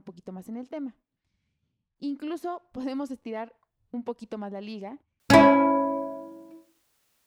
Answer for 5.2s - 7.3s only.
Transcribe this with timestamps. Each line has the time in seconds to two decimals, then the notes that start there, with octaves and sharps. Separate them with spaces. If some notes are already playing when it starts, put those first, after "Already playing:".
5.30 C#4 E4